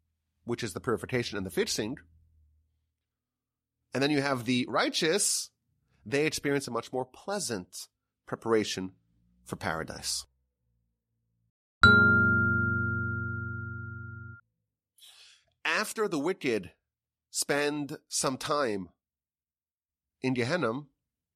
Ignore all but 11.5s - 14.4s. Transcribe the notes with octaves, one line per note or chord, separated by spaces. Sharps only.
F#2 A#2 G#3 F6